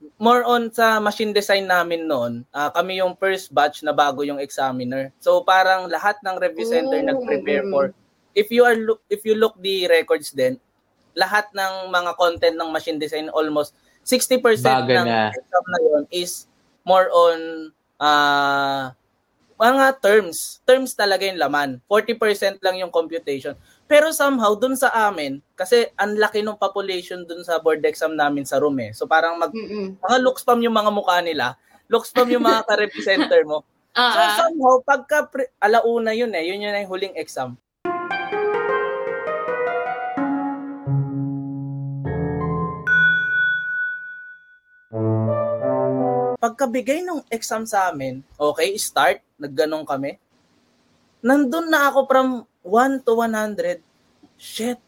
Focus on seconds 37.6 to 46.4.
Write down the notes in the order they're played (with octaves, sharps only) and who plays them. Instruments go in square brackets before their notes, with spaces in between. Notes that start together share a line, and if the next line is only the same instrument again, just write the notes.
[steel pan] F4
G5
G#4
A#4
C5
A#4
D#5
B4
F5
F#5
C#4
[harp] C#3
E1 A4 G#6 A#6 C#7
C6
[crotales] F#6
[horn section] A2
D5
C3
B3